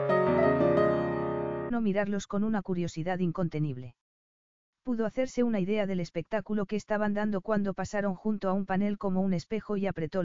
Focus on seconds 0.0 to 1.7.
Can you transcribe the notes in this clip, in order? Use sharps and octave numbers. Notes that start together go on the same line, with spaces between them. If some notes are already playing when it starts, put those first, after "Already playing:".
Already playing: C#3 C#4 D5
F#3 D#5
E2 D5
E5
C#3 D#5
F3 D5
G#3 D#5